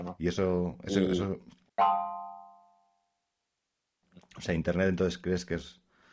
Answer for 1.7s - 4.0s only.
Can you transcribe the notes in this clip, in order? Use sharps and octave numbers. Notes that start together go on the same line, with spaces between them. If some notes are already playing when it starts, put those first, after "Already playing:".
F5 G5 A5 C6 D#6